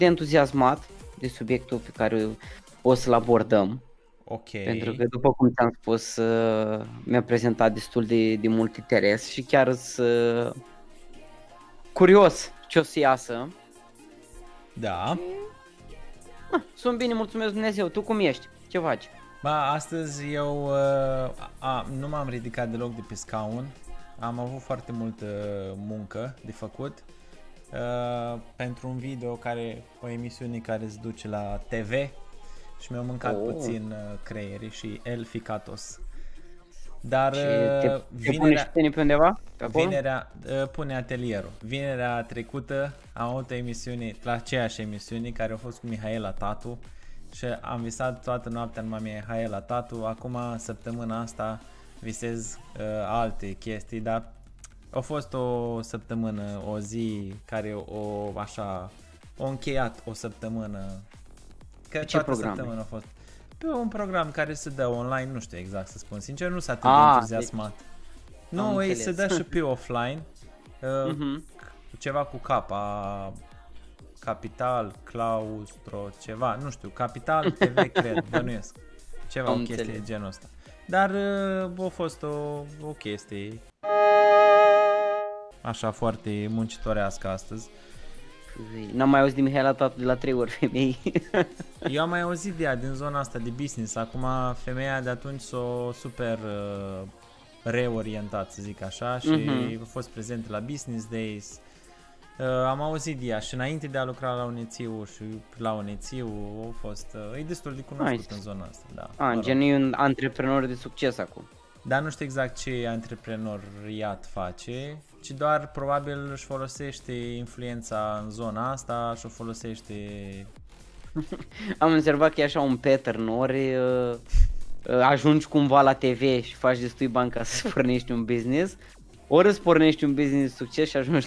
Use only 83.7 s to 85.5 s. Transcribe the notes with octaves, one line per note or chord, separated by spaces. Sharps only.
G#4 D#5